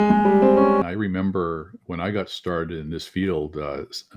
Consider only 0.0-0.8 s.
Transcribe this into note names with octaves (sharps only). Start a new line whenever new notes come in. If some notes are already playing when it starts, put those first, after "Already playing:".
Already playing: G#3
G#3
G3
C4
C#4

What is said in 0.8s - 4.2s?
I remember when I got started in this field uh,